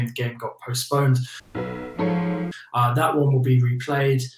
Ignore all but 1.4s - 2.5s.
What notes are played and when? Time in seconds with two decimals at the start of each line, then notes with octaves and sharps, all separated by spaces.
1.55 B1 F#3 B4
1.98 G#2 F3 A4 C#5